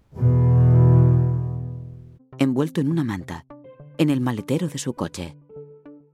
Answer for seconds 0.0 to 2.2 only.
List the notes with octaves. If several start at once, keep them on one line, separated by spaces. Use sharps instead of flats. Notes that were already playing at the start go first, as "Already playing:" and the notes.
E2 B2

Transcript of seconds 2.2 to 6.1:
envuelto en una manta, en el maletero de su coche.